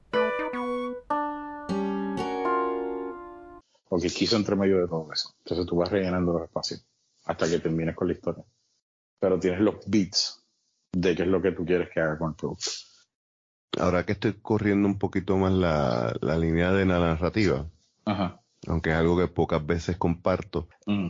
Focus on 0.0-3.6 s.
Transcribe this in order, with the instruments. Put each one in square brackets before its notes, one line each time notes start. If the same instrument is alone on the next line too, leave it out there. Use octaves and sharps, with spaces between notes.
[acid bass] A3 [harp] B4 [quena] D5
[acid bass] D#4
[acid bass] B3 [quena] C#6
[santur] D4
[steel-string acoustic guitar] G3 C#4
C#4 F#4 A#4
[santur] F4